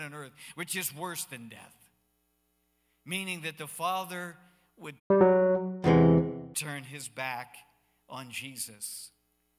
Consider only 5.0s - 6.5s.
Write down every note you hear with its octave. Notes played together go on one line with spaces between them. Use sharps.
G3
F#3
E2 C3 E3 G#3